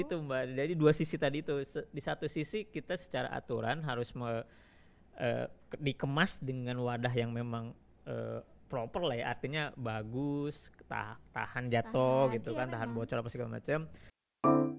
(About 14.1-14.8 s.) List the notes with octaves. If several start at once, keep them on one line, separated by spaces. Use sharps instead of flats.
D3 C4 E4 D6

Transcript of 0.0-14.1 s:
itu mbak. Jadi dua sisi tadi itu. Di satu sisi kita secara aturan harus me- ke- dikemas dengan wadah yang memang eh, proper lah ya. Artinya bagus tah- tahan jatuh Tahan, gitu iya kan tahan bocor apa segala macam